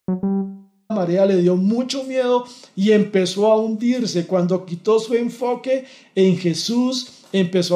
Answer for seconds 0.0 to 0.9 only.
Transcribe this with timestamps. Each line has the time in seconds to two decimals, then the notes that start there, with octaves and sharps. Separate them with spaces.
0.08 F#3
0.23 G3